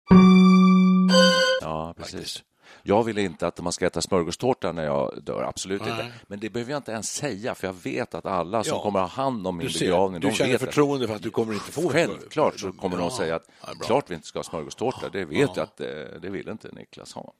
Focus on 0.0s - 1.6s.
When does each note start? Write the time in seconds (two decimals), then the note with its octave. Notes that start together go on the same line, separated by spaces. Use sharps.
0.11 F#3 D6
1.10 C5 F#6 G6